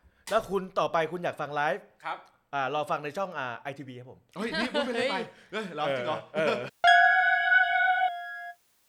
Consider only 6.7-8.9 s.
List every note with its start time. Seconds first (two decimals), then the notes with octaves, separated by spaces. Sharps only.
6.84 F5 F#5 G#6